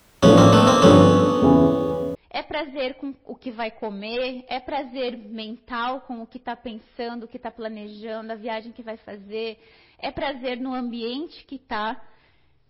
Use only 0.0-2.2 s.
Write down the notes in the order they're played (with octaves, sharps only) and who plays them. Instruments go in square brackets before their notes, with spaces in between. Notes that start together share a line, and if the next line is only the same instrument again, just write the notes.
[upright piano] A1 A2 F3 A3 D4 [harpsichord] B3 C#4
[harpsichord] A#3 C4
A3 B3
A#3 C4
[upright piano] G2 D3 F3 A3 D4 [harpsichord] B3 C#4
[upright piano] E2 C#3 E3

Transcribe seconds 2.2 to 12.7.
É prazer com o que vai comer, é prazer mental com o que está pensando, o que está planejando, a viagem que vai fazer, é prazer no ambiente que está.